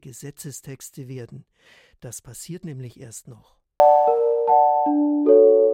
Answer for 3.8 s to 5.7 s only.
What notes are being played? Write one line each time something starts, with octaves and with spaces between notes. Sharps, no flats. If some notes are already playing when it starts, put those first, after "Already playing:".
Already playing: D5 F#5 A5
A#4
D5 F#5 A5
D4
F#4 A4 C#5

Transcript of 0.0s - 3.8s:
Gesetzestexte werden. Das passiert nämlich erst noch.